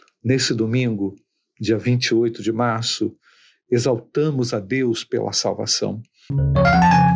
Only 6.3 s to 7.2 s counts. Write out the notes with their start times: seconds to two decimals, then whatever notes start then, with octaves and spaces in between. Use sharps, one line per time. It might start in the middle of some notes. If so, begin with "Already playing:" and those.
Already playing: C#3
6.38 D2
6.55 F2 C#5
6.65 F5
6.73 F2 F#5
6.82 A5
6.91 C#3 G#5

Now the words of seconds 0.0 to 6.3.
Nesse domingo, dia 28 de março, exaltamos a Deus pela salvação,